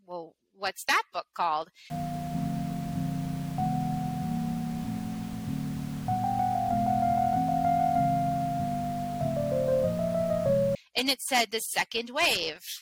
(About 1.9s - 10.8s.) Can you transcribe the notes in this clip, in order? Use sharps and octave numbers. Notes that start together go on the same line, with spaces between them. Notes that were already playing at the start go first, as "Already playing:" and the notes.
Already playing: D#3 F#3 B3 F5
D3 F3 A3 C4
D3 F3 G#3 C4
C#3 E3 G#3 B3 F#5
E3 G3 A#3
A#2 F3 A3 C4
D3 F#3 A3 C4
A#2 G3 B3 F#5
G5
F#5
F5
B2 G#3 B3 F5
F#5
F5
F#5
E3 A3 C4 F#5
F5
F5
F#5
C#3 E3 G#3 C4 F5
D3 G3 B3
C#3 F3 A3 C4 E5
D5
C5
C5
A#2 F3 A#3 D#5
E5
E5
D#5
C3 F3 G#3 C#5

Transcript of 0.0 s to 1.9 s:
Well, what's that book called?